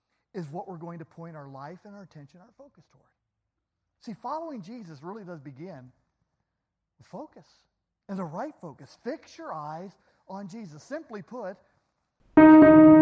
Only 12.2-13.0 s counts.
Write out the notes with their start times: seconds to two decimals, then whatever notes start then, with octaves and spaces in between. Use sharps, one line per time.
12.37 D#4
12.62 D#4